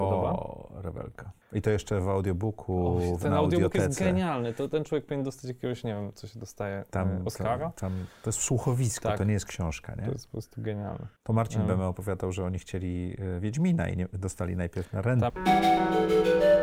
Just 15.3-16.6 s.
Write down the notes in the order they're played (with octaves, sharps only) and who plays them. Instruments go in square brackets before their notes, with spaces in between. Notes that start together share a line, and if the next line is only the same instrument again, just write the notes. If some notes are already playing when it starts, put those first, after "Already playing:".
[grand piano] F#3
[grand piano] E3 G3 [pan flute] F#5
[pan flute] F#5
[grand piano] F#3
[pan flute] A4
A4
B4
D5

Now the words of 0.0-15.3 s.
podoba. O, rewelka. I to jeszcze w audiobooku, o, Ten na audiobook jest genialny. To ten człowiek powinien dostać jakiegoś, nie wiem, co się dostaje, tam, e, Oscara. Tam, tam, to jest słuchowisko, tak. to nie jest książka, nie? To jest po prostu genialne. To Marcin um. Beme opowiadał, że oni chcieli e, Wiedźmina i nie, dostali najpierw na Rentur.